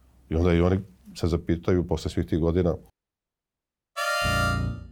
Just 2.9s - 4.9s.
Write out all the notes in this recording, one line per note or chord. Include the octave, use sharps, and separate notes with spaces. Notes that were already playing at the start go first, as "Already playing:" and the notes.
D5 D#5 F5
A#1 F2 A#2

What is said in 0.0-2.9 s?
I onda i oni se zapitaju posle svih tih godina